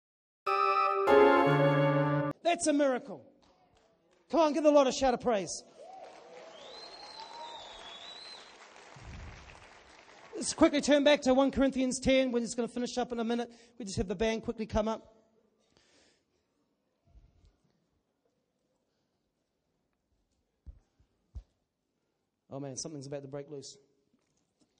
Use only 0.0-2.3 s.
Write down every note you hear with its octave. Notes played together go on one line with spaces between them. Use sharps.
G4 D5 D#6 E6
C#4 F4 G#4 A4 C5 C#5
D3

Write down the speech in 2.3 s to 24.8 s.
That's a miracle. Come on, give the Lord a shout of praise. Let's quickly turn back to 1 Corinthians 10. We're just going to finish up in a minute. We just have the band quickly come up. Oh man, something's about to break loose.